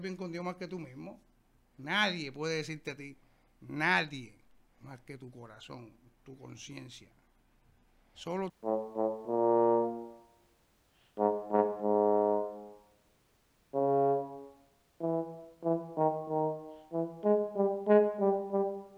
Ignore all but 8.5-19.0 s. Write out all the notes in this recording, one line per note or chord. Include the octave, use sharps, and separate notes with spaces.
A2
A2
A#2
G#2
G#2
G#2
C#3
E3
E3
D#3
D#3
E3
G#3
G3
G#3
G3
G3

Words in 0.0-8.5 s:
bien con Dios más que tú mismo. Nadie puede decirte a ti, nadie más que tu corazón, tu conciencia. Solo